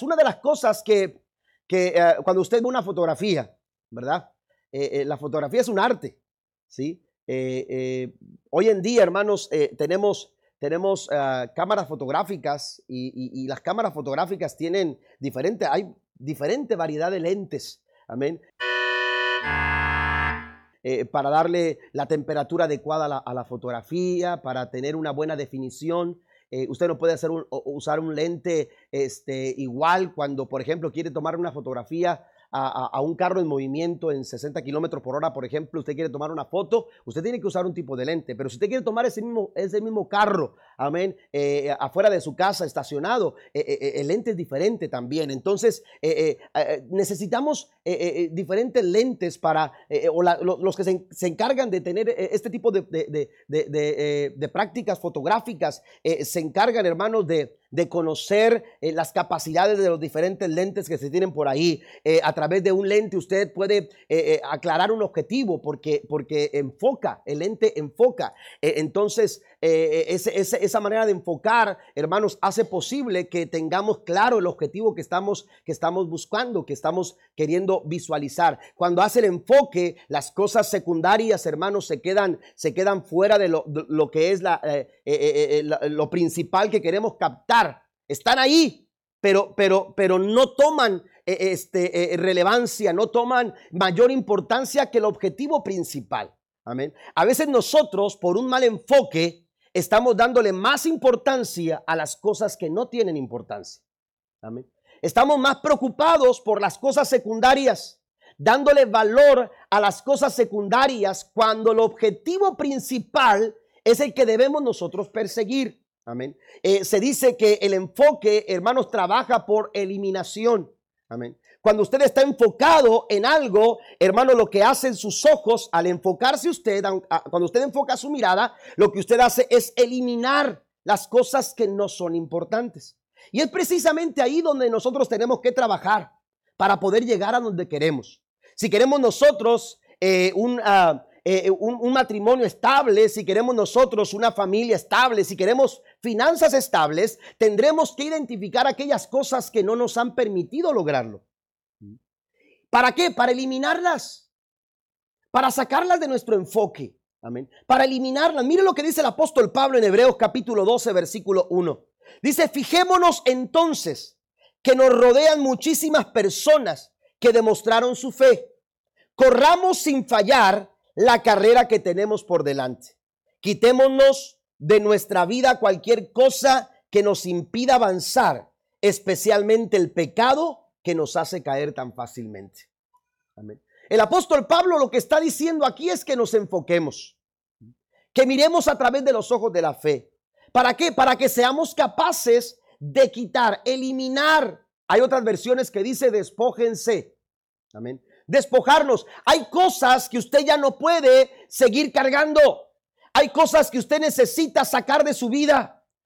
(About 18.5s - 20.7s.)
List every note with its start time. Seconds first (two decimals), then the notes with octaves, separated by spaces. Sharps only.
18.60 F#4 B4 D5 D#5 B5
19.43 D#2 D3 D4 G#6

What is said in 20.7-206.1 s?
Eh, para darle la temperatura adecuada a la, fotografía, para tener una buena definición. Eh, usted no puede hacer usar un lente este, igual cuando, por ejemplo, quiere tomar una fotografía a, un carro en movimiento en 60 kilómetros por hora, por ejemplo, usted quiere tomar una foto, usted tiene que usar un tipo de lente. Pero si usted quiere tomar ese mismo, ese mismo carro, amén, eh, afuera de su casa, estacionado, eh, eh, el lente es diferente también. Entonces, necesitamos diferentes lentes para, o los que se, encargan de tener este tipo de, de prácticas fotográficas, se encargan, hermanos, de de conocer eh, las capacidades de los diferentes lentes que se tienen por ahí. Eh, a través de un lente usted puede eh, aclarar un objetivo porque, porque enfoca, el lente enfoca. entonces, esa manera de enfocar, hermanos, hace posible que tengamos claro el objetivo que estamos, que estamos buscando, que estamos queriendo visualizar. Cuando hace el enfoque, las cosas secundarias, hermanos, se quedan, se quedan fuera de lo, lo que es la, lo principal que queremos captar. Están ahí, pero, pero, pero no toman eh, este, eh, relevancia, no toman mayor importancia que el objetivo principal. Amén. A veces nosotros, por un mal enfoque, estamos dándole más importancia a las cosas que no tienen importancia. Amén. Estamos más preocupados por las cosas secundarias, dándole valor a las cosas secundarias cuando el objetivo principal es el que debemos nosotros perseguir. Amén. Eh, se dice que el enfoque, hermanos, trabaja por eliminación. Amén. Cuando usted está enfocado en algo, hermano, lo que hacen sus ojos al enfocarse usted, cuando usted enfoca su mirada, lo que usted hace es eliminar las cosas que no son importantes. Y es precisamente ahí donde nosotros tenemos que trabajar para poder llegar a donde queremos. Si queremos nosotros eh, un, ah, eh, un, matrimonio estable, si queremos nosotros una familia estable, si queremos finanzas estables, tendremos que identificar aquellas cosas que no nos han permitido lograrlo. ¿Para qué? Para eliminarlas. Para sacarlas de nuestro enfoque. Amén. Para eliminarlas. Mire lo que dice el apóstol Pablo en Hebreos capítulo 12, versículo 1. Dice, fijémonos entonces que nos rodean muchísimas personas que demostraron su fe. Corramos sin fallar la carrera que tenemos por delante. Quitémonos de nuestra vida cualquier cosa que nos impida avanzar, especialmente el pecado que nos hace caer tan fácilmente. Amén. El apóstol Pablo lo que está diciendo aquí es que nos enfoquemos, que miremos a través de los ojos de la fe. ¿Para qué? Para que seamos capaces de quitar, eliminar. Hay otras versiones que dice despójense. Amén despojarnos. Hay cosas que usted ya no puede seguir cargando. Hay cosas que usted necesita sacar de su vida.